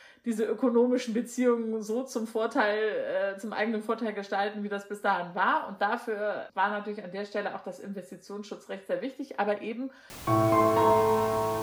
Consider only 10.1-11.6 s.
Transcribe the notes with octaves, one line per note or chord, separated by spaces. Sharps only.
A2 C#6
A3 C6
A3 A#5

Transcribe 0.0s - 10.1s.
diese ökonomischen Beziehungen so zum Vorteil, äh, zum eigenen Vorteil gestalten, wie das bis dahin war. Und dafür war natürlich an der Stelle auch das Investitionsschutzrecht sehr wichtig, aber eben,